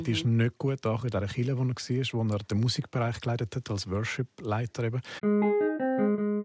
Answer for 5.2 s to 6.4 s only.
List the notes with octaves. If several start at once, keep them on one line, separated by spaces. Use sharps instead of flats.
G#3
G#4
D#4
C4
G#3
G#3